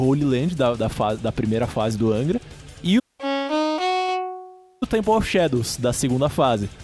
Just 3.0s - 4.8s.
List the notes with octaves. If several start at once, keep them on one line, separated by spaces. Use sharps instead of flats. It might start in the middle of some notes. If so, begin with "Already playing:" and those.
C#4
D#4
F#4